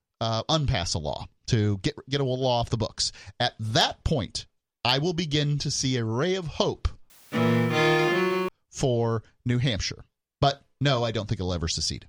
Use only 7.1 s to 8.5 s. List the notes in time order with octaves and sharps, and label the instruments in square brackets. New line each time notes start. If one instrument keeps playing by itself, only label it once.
[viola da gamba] A#2 E3
D#3 F4
F#3